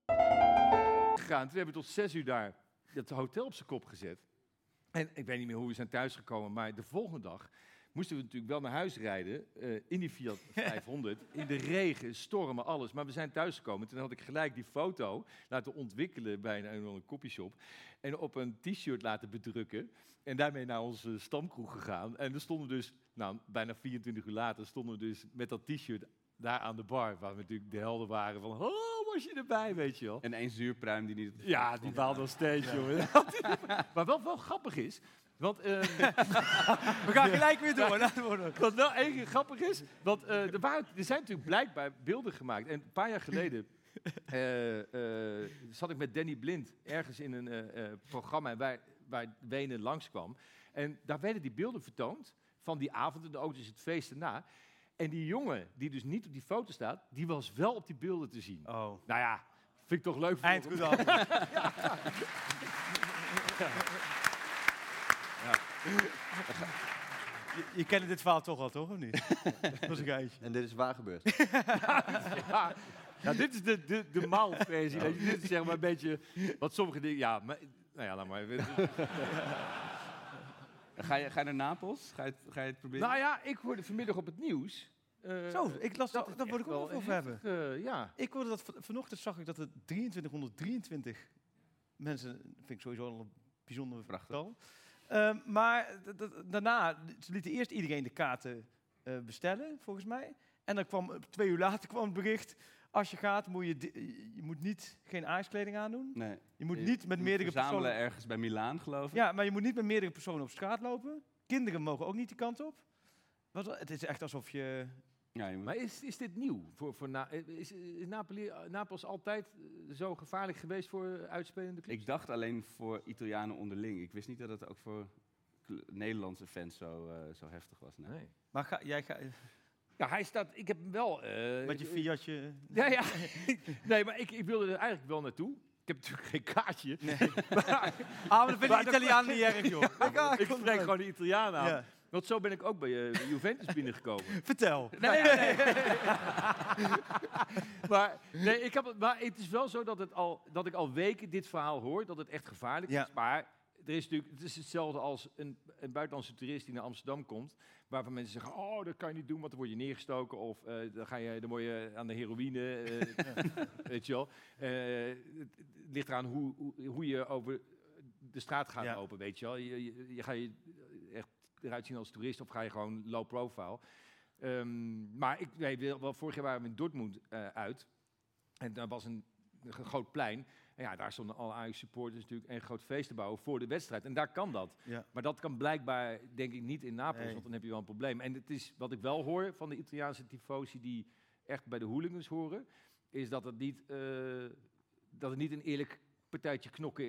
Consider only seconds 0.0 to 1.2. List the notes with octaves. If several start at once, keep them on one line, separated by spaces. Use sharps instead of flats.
E5
F5
F5
G5
G5
A4